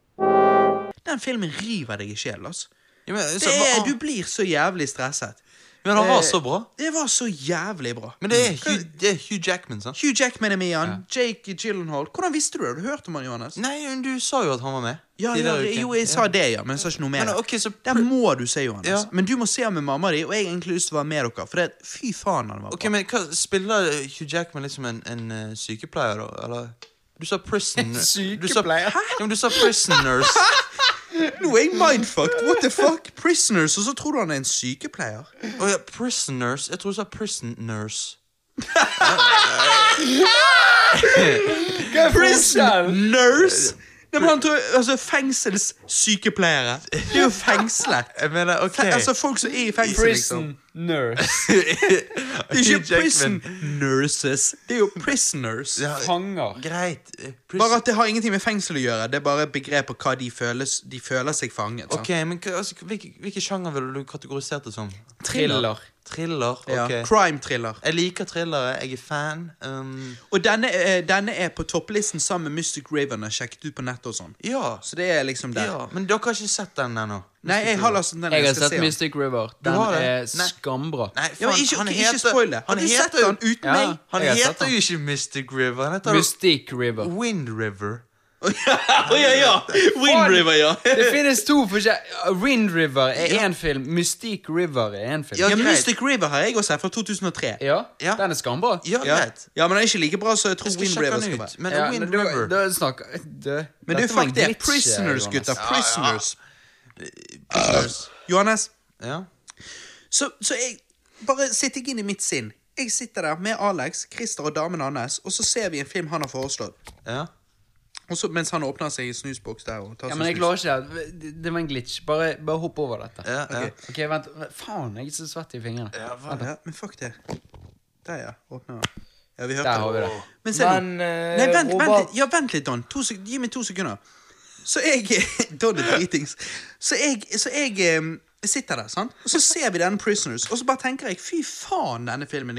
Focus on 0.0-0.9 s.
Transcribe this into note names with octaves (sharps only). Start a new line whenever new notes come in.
A2 E3 G#3 C4 G4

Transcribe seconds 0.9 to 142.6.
Den filmen river deg i sjelen, altså. Ja, men, så, er, du blir så jævlig stresset. Men han var Eh, så bra. Det var så jævlig bra. Men det er Hugh, det er Hugh Jackman, sant? Hugh Jackman er med igjen. Ja. Jake Gyllenhaal. Hvordan visste du det? Har du hørt om han, Johannes? Nei, men du sa jo at han var med. Ja, ja, jo, jeg sa det, ja, men jeg sa ikke noe mer. Men, okay, så Der må du se, Johannes. Ja. Men du må se han med mamma di, og jeg har egentlig lyst til å være med dere. For det, fy faen, han var Ok, bra. men hva, Spiller Hugh Jackman liksom en, en uh, sykepleier, da? Eller? Du sa prison... En Du sa, sykepleier? Ja, men du sa prison nurse. Nå er jeg mindfucked. What the fuck? Prisoners, og så tror du han er en sykepleier? Oh, ja, prisoners. Jeg tror du sa prison nurse. Hva er forskjellen? Nurse? Nei, men han tror, altså Fengselssykepleiere. Det er jo fengslet. Jeg mener, ok. Fe- Altså Folk som er i fengsel, liksom. Nurse. Det er ikke prison nurses. Det er jo prisoners. Ja, Fanger. Greit. eh, prison- Bare at det har ingenting med fengsel å gjøre. Det er bare et begrep på hva de, føles, de føler seg fanget. sant? Ok, men altså, hvilke, hvilke sjanger ville du kategorisert det som? Thriller. Thriller? Ja. ok. Crime-thriller. Jeg liker thrillere, jeg er fan. Um, Og denne, eh, denne er på topplisten sammen med Mystic Raven. Jeg sjekket ut på nettet og sånn. ja, Så det er liksom der. ja. Men dere har ikke sett den ennå? Nei, jeg har lest den. Jeg har sett se den. Mystic River. Den er Nei. skambra. Nei, Ja, ikke, han ikke heter- spoil det. Han, han heter jo- uten Ja. meg? Han Jeg heter jo ikke Mystic River. Han heter Mystic River. Wind River. Ja, ja! Wind River, ja. Det finnes to forskjellige Wind River er én film. Mystic River er én film. Ja, Ja. Mystic River har jeg også her, fra 2003. Ja, Ja. den er skambra. Ja, Ja. ja, men den er ikke like bra som jeg tror Jeg Wind River skal være. Men Ja, Wind men du, River du snakker det, Men du, fuck det. Prisoners, gutta. gutter. Prisoners. Prisoners. Johannes, Ja. så, så jeg Bare sitter jeg inn i mitt sinn. Jeg sitter der med Alex, Christer og damen hans, og så ser vi en film han har foreslått. ja. Og så, mens han åpner seg i snusboks der og tar Ja, men jeg snus. klarer ikke det. Det- Det var en glitch. Bare, bare hopp over dette. Ja, ja. Ok, Ok, vent. Faen, jeg er så svett i fingrene. Ja, hva- Ja, men fuck det. Der, ja. Åpner. Ja, vi hørte Der har vi det. Men se nå. Men, eh, Nei, vent, vent Robert- litt. Ja, vent litt, Don. To sek gi meg to sekunder. Så jeg Don er dritings. Så jeg, så jeg eh, sitter der, sant? og så ser vi denne Prisoners, og så bare tenker jeg fy faen, denne filmen